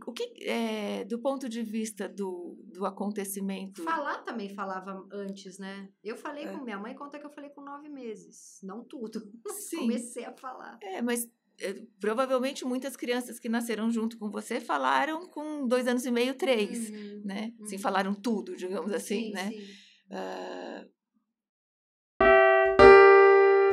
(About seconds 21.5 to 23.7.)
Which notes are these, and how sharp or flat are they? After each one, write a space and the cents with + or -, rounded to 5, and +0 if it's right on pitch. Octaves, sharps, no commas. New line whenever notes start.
G4 -30 E5 +0
G4 +5 A#4 -25 D5 +5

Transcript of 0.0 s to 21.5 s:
O que, é, do ponto de vista do, do acontecimento. Falar também falava antes, né? Eu falei é. com minha mãe, conta que eu falei com nove meses. Não tudo. Sim. Comecei a falar. É, mas é, provavelmente muitas crianças que nasceram junto com você falaram com dois anos e meio, três, uhum, né? Uhum. Assim, falaram tudo, digamos assim, sim, né? Sim. Uh,